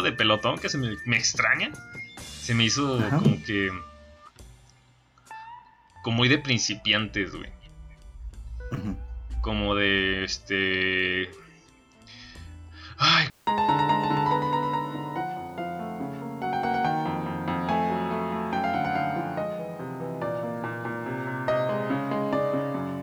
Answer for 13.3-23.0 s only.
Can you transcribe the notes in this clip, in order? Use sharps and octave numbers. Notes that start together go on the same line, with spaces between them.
G#3 A#5
A5
D3 A#5
A#5
G#3 A#5
A5
D3
A5
B5
B3 A#5
B5
B3 A#5
B5
B3 A#5
D3
F3 F#5
F2
F3 F5
A3
C#3
A#3
F#3 F#5
G5
A#3 F#5
F#5
D#3 G5
F2
F2
F2
A3 G#5
F#3
A3
A3
F#2 G5
F5
D3 F#5
F#5
D3 F5
F3
G#3 D#5
E3
C3
E3
A#2 D5
A#3
A#2
A#2
C3
C3
C3 D#5
G#3
C#3
G#3
C#3 D5
C#3
F#2